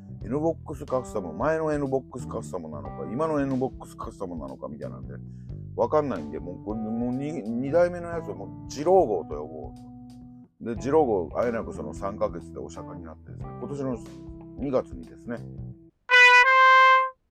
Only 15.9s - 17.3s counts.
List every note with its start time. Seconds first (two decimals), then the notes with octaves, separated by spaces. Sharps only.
16.11 B4
16.44 C5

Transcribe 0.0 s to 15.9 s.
NBOX カスタム、前の NBOX カスタムなのか、今の NBOX カスタムなのかみたいなんで、わかんないんで、もう、これもう 2, 2代目のやつをもう、二郎号と呼ぼうと。で、二郎号、あえなくその3ヶ月でお釈迦になってですね、今年の 2月にですね、